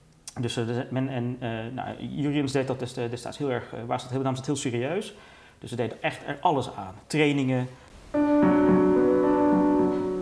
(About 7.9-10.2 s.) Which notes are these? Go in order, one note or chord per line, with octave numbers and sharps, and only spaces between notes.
D4
F#3
F#3
B3
D4
F#3
F#3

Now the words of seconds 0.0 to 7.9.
dus men en nou, Jurians deed dat destijds heel erg, was dat heel, nam het heel serieus. Dus ze deden echt er alles aan. Trainingen,